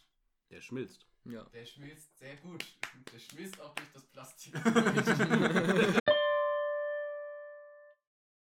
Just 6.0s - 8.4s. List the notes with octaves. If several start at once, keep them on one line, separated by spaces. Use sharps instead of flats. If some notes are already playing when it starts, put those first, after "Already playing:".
D5 C6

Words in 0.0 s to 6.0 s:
Der schmilzt. ja. Der schmilzt sehr gut. Der schmilzt auch durch das Plastik.